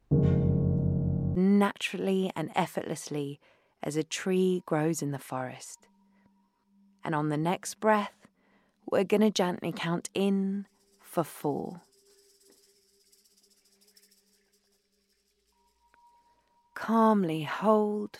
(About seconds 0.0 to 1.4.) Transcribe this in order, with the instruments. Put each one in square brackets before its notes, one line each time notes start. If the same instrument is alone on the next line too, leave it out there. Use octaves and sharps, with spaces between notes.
[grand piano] F#1 F2 D#3 G#3